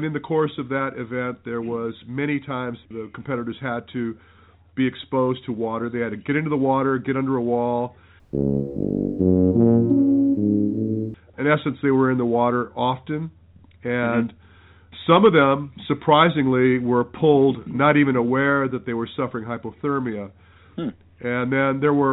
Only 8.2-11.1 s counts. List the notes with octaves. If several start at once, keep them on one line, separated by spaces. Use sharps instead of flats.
C#2
G1
F#2
A#2
C#4
G#2
A2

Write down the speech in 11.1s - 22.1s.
In essence, they were in the water often, and some of them, surprisingly, were pulled, not even aware that they were suffering hypothermia. Hmm. And then there were,